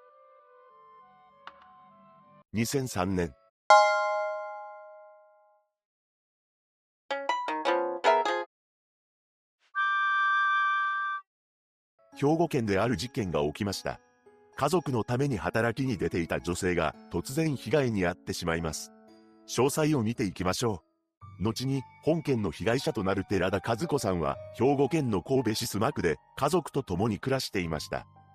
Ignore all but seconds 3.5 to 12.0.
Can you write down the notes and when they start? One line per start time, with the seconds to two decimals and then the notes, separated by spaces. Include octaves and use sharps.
3.70 D#5 G#5 C6 F6 C7
7.10 C#4
7.29 B5
7.48 D#3
7.65 F3 B3 C#4
8.04 B3 G#4 A#4 E5
8.25 F3 G#4
9.76 D6 G6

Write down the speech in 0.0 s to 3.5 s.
2003年、